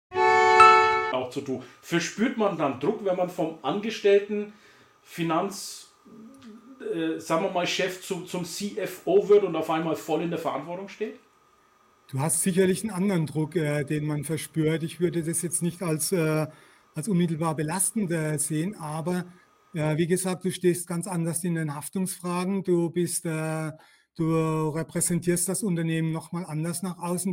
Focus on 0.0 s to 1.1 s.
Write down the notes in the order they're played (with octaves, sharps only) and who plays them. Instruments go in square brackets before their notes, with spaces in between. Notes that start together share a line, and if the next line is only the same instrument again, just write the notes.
[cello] F#4 A4
[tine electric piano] E6